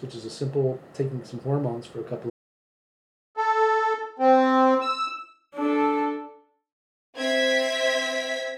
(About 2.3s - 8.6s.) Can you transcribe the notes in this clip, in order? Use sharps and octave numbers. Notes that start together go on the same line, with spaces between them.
A4
C4
E6
D4 A4
C4 E5 G#6 B6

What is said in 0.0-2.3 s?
which is a simple taking some hormones for a couple